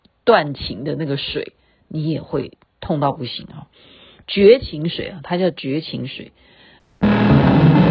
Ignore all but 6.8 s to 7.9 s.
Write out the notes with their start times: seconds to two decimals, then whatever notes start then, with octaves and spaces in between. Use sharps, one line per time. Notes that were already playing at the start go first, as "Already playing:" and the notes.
7.02 D#1 G#3
7.29 E1 D#2 C#3 A3
7.41 D#1 C2 C3 F#3
7.57 D3 E3
7.75 A#1 E3 F#3 D4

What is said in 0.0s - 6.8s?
断情的那个水，你也会痛到不行啊！绝情水啊，它叫绝情水。